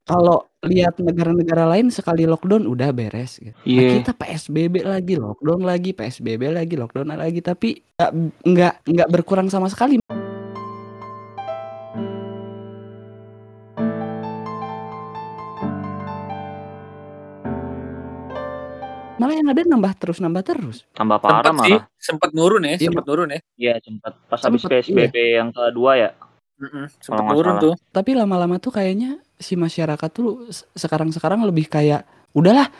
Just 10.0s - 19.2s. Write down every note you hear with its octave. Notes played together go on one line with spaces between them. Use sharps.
A2 G3 D5
C6
C6
G5
E5
A2 G3
A2 E3 A3 D5
G5
A5
C6
G5
A5
C6
A5
C6
A5
G2 D3 A3 C6
C6
C6
A5
G5
E2 C3 A3
C5
D5
G5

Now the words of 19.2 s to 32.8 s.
malah yang ada nambah terus nambah terus Tambah parah sempat sih malah. sempat nurun ya Iya, sempat nurun ya Iya, sempat pas habis Sempet, PSBB yang kedua ya. Nurun salah. tuh tapi lama-lama tuh kayaknya si masyarakat tuh se- sekarang-sekarang lebih kayak udahlah